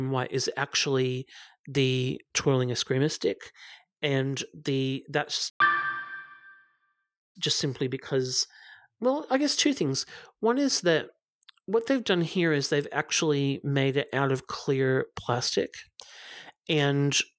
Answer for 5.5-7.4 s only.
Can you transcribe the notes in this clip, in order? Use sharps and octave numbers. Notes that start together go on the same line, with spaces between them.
D6 G6 A6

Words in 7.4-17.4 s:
just simply because well i guess two things. One is that what they've done here is they've actually made it out of clear plastic and